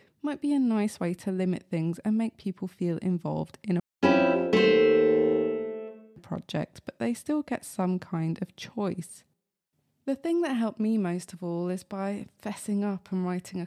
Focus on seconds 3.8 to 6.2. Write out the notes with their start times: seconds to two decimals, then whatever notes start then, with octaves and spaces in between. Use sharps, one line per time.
4.03 F2 C#4 E4 G4
4.53 D#2 A3 C5